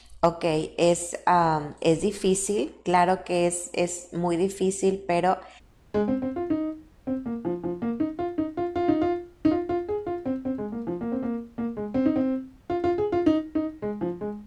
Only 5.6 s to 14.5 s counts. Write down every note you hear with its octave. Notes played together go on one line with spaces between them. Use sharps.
G#3
C4
C4
F4
D#4
C4
A#3
F3
F3
A#3
D#4
F4
D#4
F4
F4
D#4
F4
D#4
F4
F4
G#4
F4
C4
C4
G#3
A#3
F3
A#3
C4
A#3
A#3
G#3
C4
D#4
C4
F4
F4
G#4
F4
D#4
D#4
G#3
F3
G#3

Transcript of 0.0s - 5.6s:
Ok, es, es difícil, claro que es, es muy difícil, pero